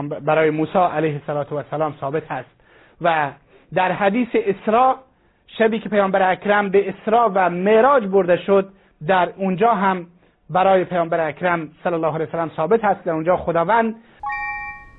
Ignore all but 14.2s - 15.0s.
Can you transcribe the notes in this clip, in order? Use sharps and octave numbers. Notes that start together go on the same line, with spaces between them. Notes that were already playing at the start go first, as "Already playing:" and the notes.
G#5 C#6 A#6 D7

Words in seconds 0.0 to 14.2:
برای موسی علیه السلام ثابت هست. و در حدیث اسراء شبی که پیامبر اکرم به اسراء و معراج برده شد در اونجا هم برای پیامبر اکرم صلی الله علیه وسلم ثابت هست در اونجا خداوند